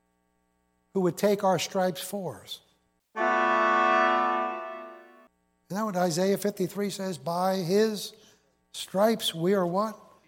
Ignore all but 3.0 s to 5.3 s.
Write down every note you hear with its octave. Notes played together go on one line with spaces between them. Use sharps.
A3 B3 F4 F#4 D5 E5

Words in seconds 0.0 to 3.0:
who would take our stripes for us.